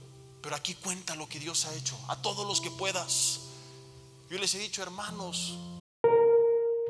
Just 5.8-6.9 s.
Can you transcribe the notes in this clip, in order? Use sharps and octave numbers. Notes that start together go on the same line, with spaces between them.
A#4